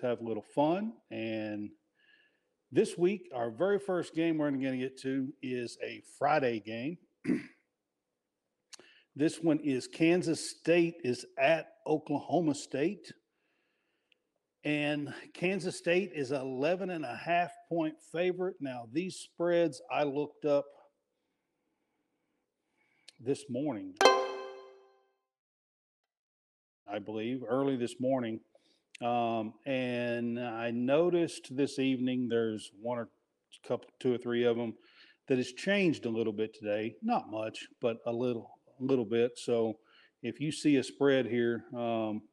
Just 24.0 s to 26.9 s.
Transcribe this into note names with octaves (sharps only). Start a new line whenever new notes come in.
G4 C5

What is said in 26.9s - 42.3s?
I believe, early this morning. Um, and I noticed this evening there's one or couple, two or three of them that has changed a little bit today. Not much, but a little, a little bit. So if you see a spread here um,